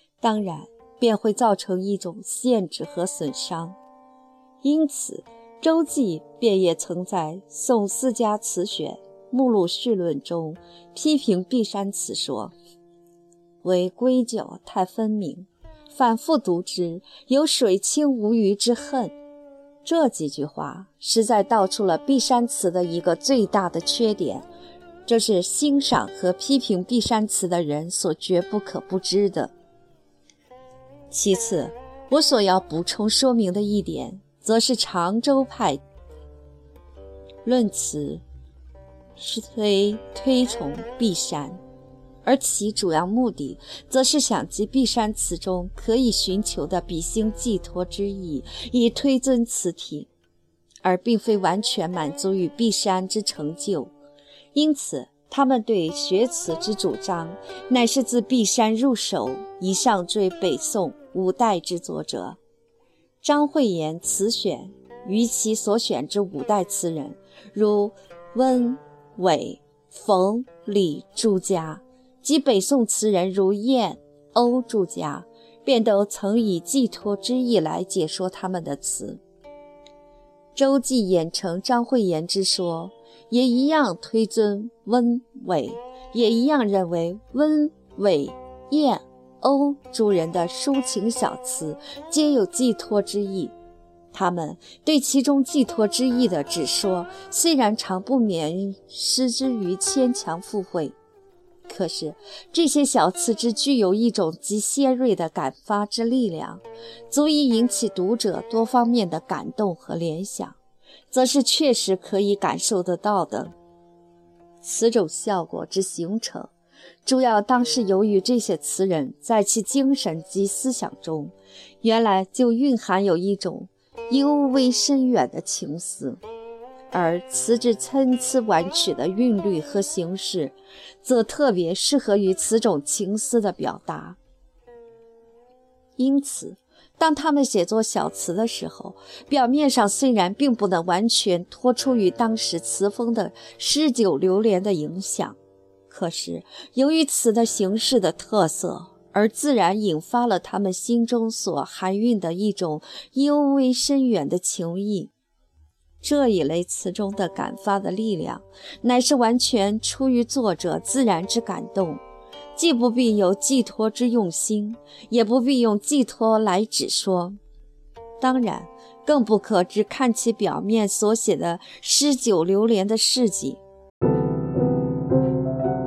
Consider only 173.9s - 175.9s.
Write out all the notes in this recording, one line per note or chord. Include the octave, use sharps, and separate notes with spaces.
D2 C3 E3 G3 B3 A4
D2 C3 E3 G3 B3 B4
D2 C3 F#3 C4 C5
E5
E5
C3 F#3 C4 F#5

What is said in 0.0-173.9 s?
当然便会造成一种限制和损伤。因此，周记便也曾在《宋四家词选》。目录序论中批评碧山词说：“为归咎太分明，反复读之有水清无鱼之恨。”这几句话实在道出了碧山词的一个最大的缺点，这是欣赏和批评碧山词的人所绝不可不知的。其次，我所要补充说明的一点，则是常州派论词。是推推崇碧山，而其主要目的，则是想借碧山词中可以寻求的比兴寄托之意，以推尊此体，而并非完全满足于碧山之成就。因此，他们对学词之主张，乃是自碧山入手，以上追北宋五代之作者。张惠言词选于其所选之五代词人，如温。韦、冯、李诸家及北宋词人如晏、欧诸家，便都曾以寄托之意来解说他们的词。周记演成张惠言之说，也一样推尊温、韦，也一样认为温、韦、晏、欧诸人的抒情小词皆有寄托之意。他们对其中寄托之意的指说，虽然常不免失之于牵强附会，可是这些小词之具有一种极尖锐的感发之力量，足以引起读者多方面的感动和联想，则是确实可以感受得到的。此种效果之形成，主要当是由于这些词人在其精神及思想中，原来就蕴含有一种。尤为深远的情思，而词之参差婉曲的韵律和形式，则特别适合于此种情思的表达。因此，当他们写作小词的时候，表面上虽然并不能完全脱出于当时词风的诗酒流连的影响，可是由于词的形式的特色。而自然引发了他们心中所含蕴的一种幽微深远的情意。这一类词中的感发的力量，乃是完全出于作者自然之感动，既不必有寄托之用心，也不必用寄托来指说。当然，更不可只看其表面所写的诗酒流连的事迹，